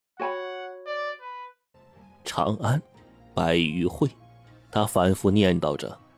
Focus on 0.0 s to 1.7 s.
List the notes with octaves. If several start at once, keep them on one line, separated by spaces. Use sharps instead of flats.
F#4 C#5 F#5 G#5 B5
D5
B4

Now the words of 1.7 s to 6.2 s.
长安，白玉会，他反复念叨着，